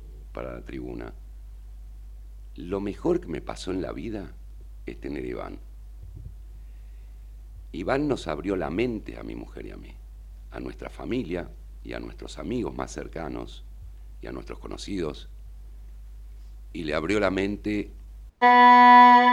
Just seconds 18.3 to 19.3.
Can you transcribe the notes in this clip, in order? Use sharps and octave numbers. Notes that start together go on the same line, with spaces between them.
B3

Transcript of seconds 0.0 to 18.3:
para la tribuna. Lo mejor que me pasó en la vida es tener a Iván. Iván nos abrió la mente a mi mujer y a mí, a nuestra familia y a nuestros amigos más cercanos y a nuestros conocidos, y le abrió la mente